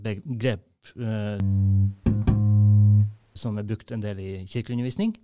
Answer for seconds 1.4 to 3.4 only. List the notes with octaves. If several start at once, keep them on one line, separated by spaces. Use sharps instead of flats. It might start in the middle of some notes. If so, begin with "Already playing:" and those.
Already playing: G2
G#2
G#2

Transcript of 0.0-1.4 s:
et begrep eh,